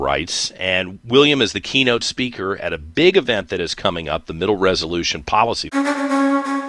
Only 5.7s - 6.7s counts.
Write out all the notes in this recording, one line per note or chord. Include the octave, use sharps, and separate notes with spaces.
C#4
D4
C#4
C#4
C#4